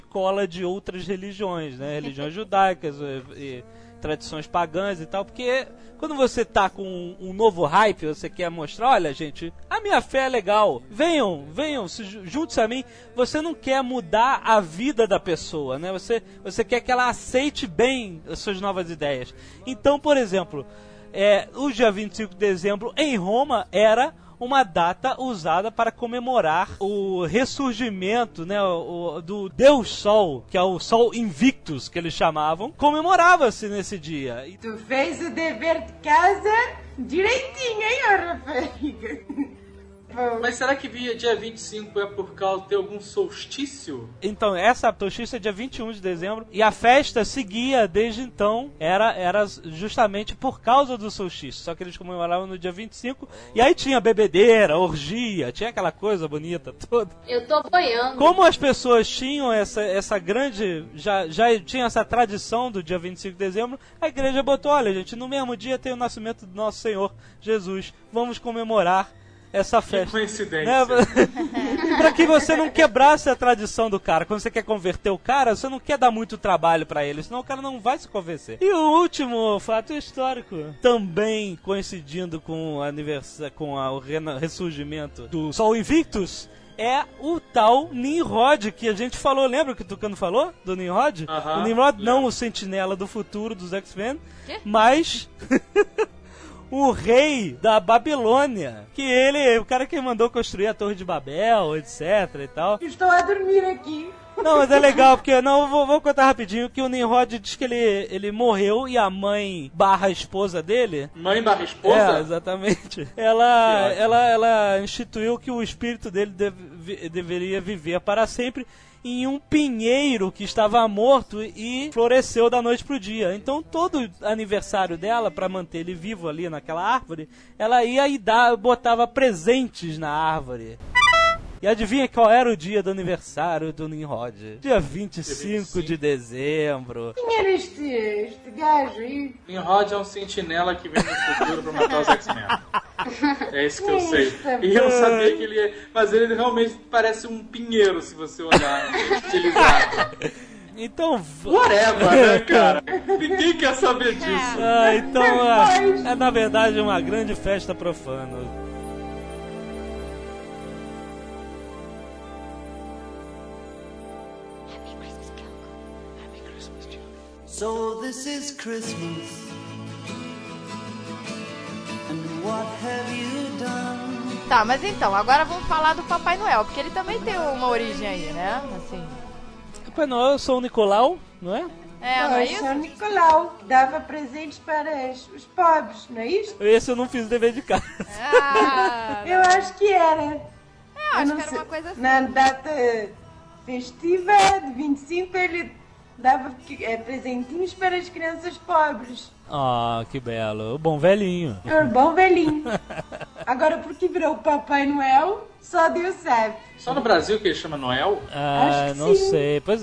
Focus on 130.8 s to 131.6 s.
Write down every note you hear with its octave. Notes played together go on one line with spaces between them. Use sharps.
B5
D6
B5
E5